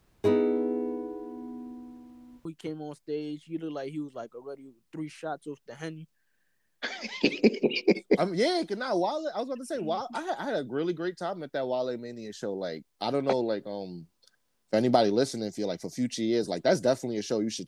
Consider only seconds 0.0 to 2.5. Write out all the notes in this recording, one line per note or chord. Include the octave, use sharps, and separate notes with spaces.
B3 D#4 E4 G#4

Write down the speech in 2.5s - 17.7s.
He came on stage. He looked like he was like already three shots off the henny. Yeah, cause now Wale. I was about to say, Wale. I had, I had a really great time at that Wale Mania show. Like, I don't know, like, um, if anybody listening feel like for future years, like that's definitely a show you should